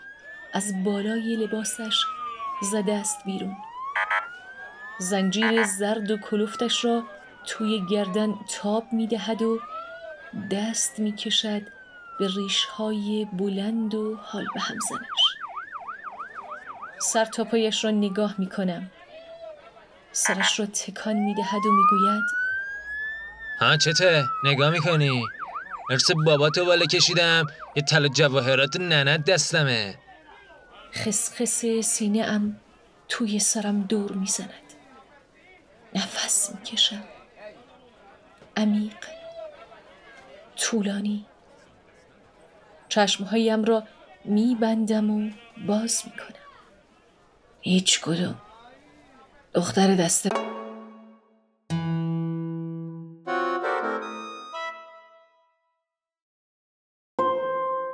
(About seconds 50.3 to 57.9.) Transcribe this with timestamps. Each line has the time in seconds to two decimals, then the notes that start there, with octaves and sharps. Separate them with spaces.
50.31 A3 C#5
51.70 E3
53.27 C4 F4 F#4 C#5 F#5
53.63 F#4 G4 A4 A#4 C5 D5
53.82 A3 C4 E4 A#4
54.01 D#6
54.53 E5 B5
57.19 C5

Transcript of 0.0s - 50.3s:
از بالای لباسش زده است بیرون. زنجیر زرد و کلفتش را توی گردن تاب می دهد و دست می کشد به ریشهای بلند و حال به همزنش سر تا پایش را نگاه می کنم سرش را تکان می دهد و می گوید ها چته؟ نگاه می‌کنی؟ ارث باباتو بالا کشیدم. یه طلا جواهرات ننت دستمه. خسخس سینه ام توی سرم دور می‌زند. نفس می‌کشم. عمیق طولانی. چشمهایم را میبندم و باز می‌کنم. هیچ کدوم. دختر دست